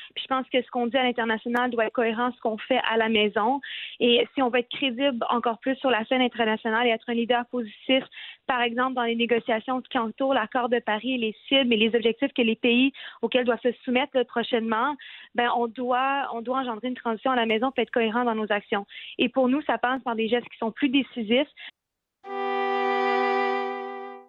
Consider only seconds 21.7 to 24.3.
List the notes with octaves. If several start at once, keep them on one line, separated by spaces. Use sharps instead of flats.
B3 G4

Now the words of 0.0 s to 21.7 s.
Puis je pense que ce qu'on dit à l'international doit être cohérent ce qu'on fait à la maison. Et si on veut être crédible encore plus sur la scène internationale et être un leader positif, par exemple dans les négociations qui entourent l'accord de Paris, les cibles et les objectifs que les pays auxquels doivent se soumettre là, prochainement, ben on doit on doit engendrer une transition à la maison pour être cohérent dans nos actions. Et pour nous, ça passe par des gestes qui sont plus décisifs.